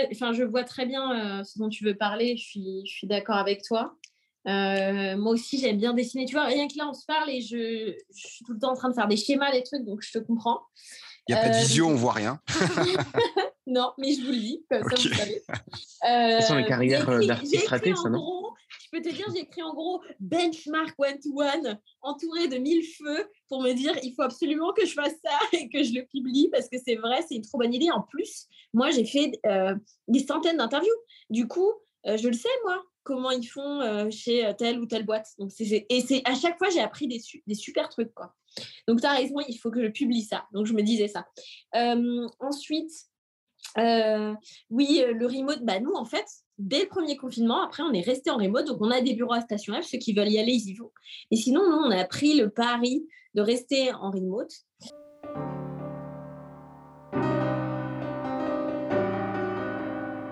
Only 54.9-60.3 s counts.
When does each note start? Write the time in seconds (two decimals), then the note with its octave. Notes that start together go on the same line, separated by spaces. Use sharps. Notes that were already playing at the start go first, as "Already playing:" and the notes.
Already playing: D4
55.23 D4
55.35 D2 D3 F#3 C4
55.79 D4
57.13 C2 C3 G3 F#4
57.22 D#4
57.31 D4
57.40 C4 D#4
58.02 D4
58.24 C4
58.40 D#4
58.46 D4
58.68 D4
58.90 A1 A2 G3 D4 F#4
59.13 D#4 G4
59.34 D4 F#4
59.57 C4 D#4
59.79 C4 D#4